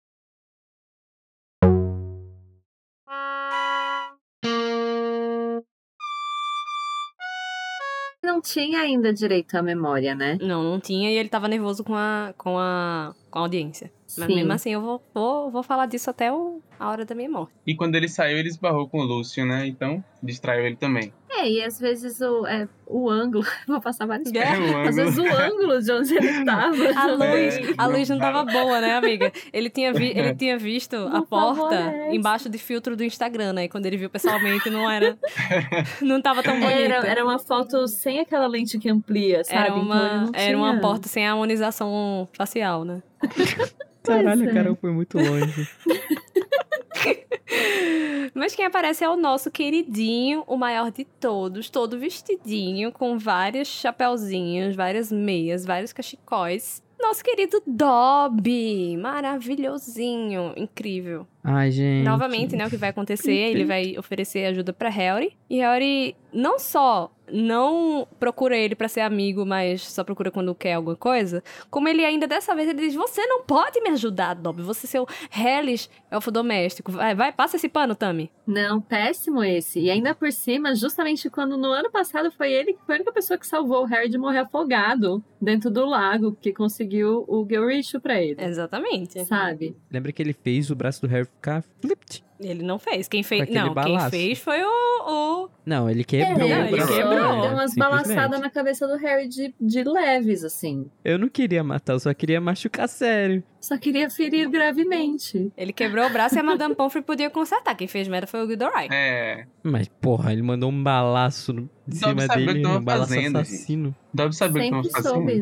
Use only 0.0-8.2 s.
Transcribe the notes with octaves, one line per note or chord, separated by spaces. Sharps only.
F#2
C#4
B5
A#3
D6
D6
F#5
C#5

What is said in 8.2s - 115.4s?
não tinha ainda direito à memória, né? Não, não tinha e ele tava nervoso com a, com a, com a audiência. Mas Sim. mesmo assim, eu vou, vou, vou falar disso até o, a hora da minha morte. E quando ele saiu, ele esbarrou com o Lúcio, né? Então, distraiu ele também. É, e às vezes o, é, o ângulo. Vou passar vários É. Às vezes o ângulo de onde ele tava. A luz, É, a luz não não tava boa, né, amiga? Ele tinha, vi, ele tinha visto a Não porta favorece. embaixo de filtro do Instagram, né? E quando ele viu pessoalmente, não era. Não tava tão bonita. Era, era uma foto sem aquela lente que amplia, sabe? Era Então ele uma, não era uma porta sem harmonização facial, né? Caralho, é. o cara foi muito longe. Mas quem aparece é o nosso queridinho, o maior de todos, todo vestidinho, com vários chapeuzinhos, várias meias, vários cachecóis. Nosso querido Dobby, maravilhosinho, incrível. Ai, gente. Novamente, né, o que vai acontecer, ele vai oferecer ajuda pra Harry. E Harry não só não procura ele pra ser amigo, mas só procura quando quer alguma coisa, como ele ainda dessa vez ele diz: "Você não pode me ajudar, Dobby. Você é seu Hellish elfo doméstico. Vai, vai, passa esse pano, Tami." Não, péssimo esse. E ainda por cima, justamente quando no ano passado foi ele que foi a única pessoa que salvou o Harry de morrer afogado dentro do lago, que conseguiu o Gilricho pra ele. Exatamente. Sabe? Lembra que ele fez o braço do Harry ficar flipped? Ele não fez. Quem fez, não, quem balaço. fez foi o, o Não, ele quebrou É, ele quebrou. deu umas balaçadas na cabeça do Harry de, de leves, assim. Eu não queria matar, eu só queria machucar sério. Só queria ferir gravemente. ele quebrou o braço e a Madame Pomfrey podia consertar. Quem fez merda foi o Gilderoy. É. Mas, porra, ele mandou um balaço no- em Dobby cima que dele, um balaço fazendo, assassino. Dobby sabia o que Sempre tava soube,